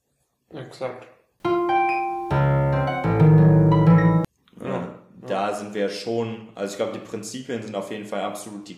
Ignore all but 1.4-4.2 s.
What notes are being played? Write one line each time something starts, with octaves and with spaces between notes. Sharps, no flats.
F4
G5
D#7
C#2
C4
F#5
A1
D#3
F#3
B5
E3
A#6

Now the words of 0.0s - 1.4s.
Exakt.